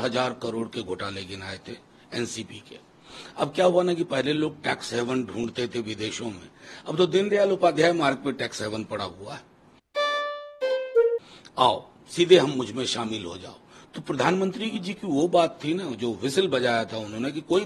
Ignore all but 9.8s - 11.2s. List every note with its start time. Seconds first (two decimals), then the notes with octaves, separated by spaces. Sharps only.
9.96 D5
10.62 C5
10.95 A#4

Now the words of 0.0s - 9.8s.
हज़ार करोड़ के घोटाले गिनाए थे एनसीपी के। अब क्या हुआ ना कि पहले लोग टैक्स हेवन ढूंढते थे विदेशों में। अब तो दीनदयाल उपाध्याय मार्ग पे टैक्स हेवन पड़ा हुआ है।